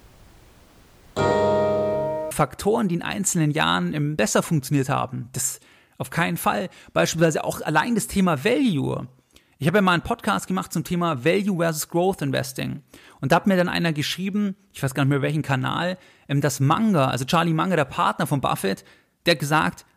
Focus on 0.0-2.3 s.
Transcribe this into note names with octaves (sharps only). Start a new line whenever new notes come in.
C#2 G2 D#4 A#4 D#5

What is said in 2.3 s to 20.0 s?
Faktoren, die in einzelnen Jahren ähm, besser funktioniert haben. Das auf keinen Fall. Beispielsweise auch allein das Thema Value. Ich habe ja mal einen Podcast gemacht zum Thema Value versus Growth Investing. Und da hat mir dann einer geschrieben, ich weiß gar nicht mehr welchen Kanal, ähm, dass Manga, also Charlie Manga, der Partner von Buffett, der gesagt,